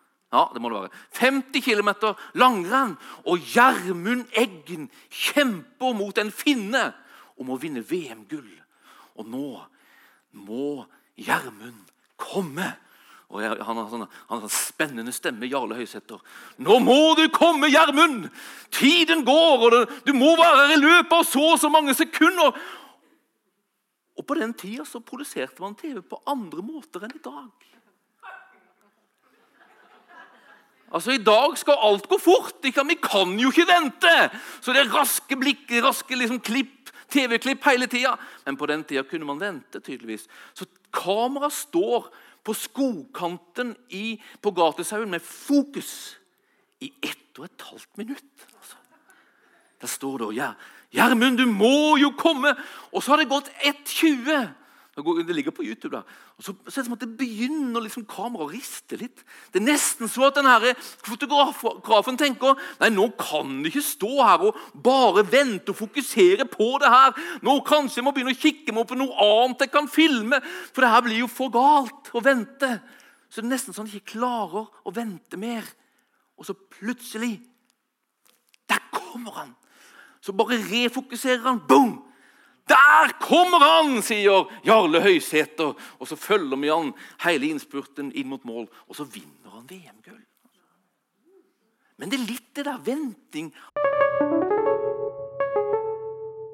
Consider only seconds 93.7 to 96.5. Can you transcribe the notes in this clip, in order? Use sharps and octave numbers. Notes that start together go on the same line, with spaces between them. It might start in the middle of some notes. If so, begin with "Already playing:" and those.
D5
C#5
D5
C#5
D4
E4
F#4
G#4
A4
C#5
C#5
G#4
A4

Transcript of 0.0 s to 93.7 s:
Ja, det må det være. 50 km langrenn. Og Gjermund Eggen kjemper mot en finne om å vinne VM-gull. Og nå må Gjermund komme og jeg, han, har sånn, han har sånn spennende stemme, Jarle Høysæter. 'Nå må du komme, Gjermund! Tiden går, og det, du må være her i løpet av så og så mange sekunder.' Og På den tida produserte man TV på andre måter enn i dag. Altså, I dag skal alt gå fort. Ikke? Vi kan jo ikke vente! Så det er raske blikk, raske liksom, klipp, TV-klipp hele tida. Men på den tida kunne man vente, tydeligvis. Så kameraet står på skogkanten i, på Gateshaugen med fokus i ett og et halvt minutt. Altså. Der står det ja, 'Gjermund, du må jo komme!' Og så har det gått 1,20. Det ligger på YouTube. da. Og så, så er det som at det begynner liksom kameraet å riste litt. Det er nesten så at denne fotografen tenker nei, nå kan du ikke stå her og bare vente og fokusere på det her. Nå kanskje jeg må begynne å kikke meg på noe annet jeg kan filme. For det her blir jo for galt å vente. Så det er nesten sånn at jeg ikke klarer å vente mer. Og så plutselig Der kommer han! Så bare refokuserer han. Boom! Der kommer han, sier Jarle Høysæter. Og så følger vi han hele innspurten inn mot mål, og så vinner han VM-gull. Men det er litt det der venting